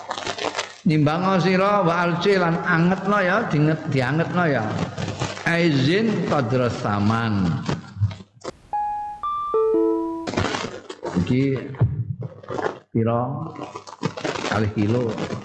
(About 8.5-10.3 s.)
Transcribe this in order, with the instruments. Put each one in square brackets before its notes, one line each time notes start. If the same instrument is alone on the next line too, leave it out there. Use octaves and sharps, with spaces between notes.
[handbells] G#5
D6
A4
E4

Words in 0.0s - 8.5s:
Nimbang sira wa aljih lan angetno ya dianget diangetno ya. Aizin qadras taman